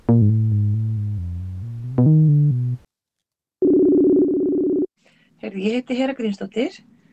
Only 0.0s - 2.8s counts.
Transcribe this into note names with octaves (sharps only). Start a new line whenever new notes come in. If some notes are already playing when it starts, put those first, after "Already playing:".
A#2
G#2
A2
G#2
A2
G#2
F2
F#2
A#2
B2
C3
B2
D#3
D3
B2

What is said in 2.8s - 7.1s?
Ég heiti Hera Grímsdóttir